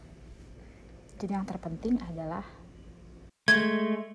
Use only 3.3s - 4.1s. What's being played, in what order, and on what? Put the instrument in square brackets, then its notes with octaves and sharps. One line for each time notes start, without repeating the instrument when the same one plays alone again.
[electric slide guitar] G#3 A3 [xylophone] G#6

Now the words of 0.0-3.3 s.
Jadi yang terpenting adalah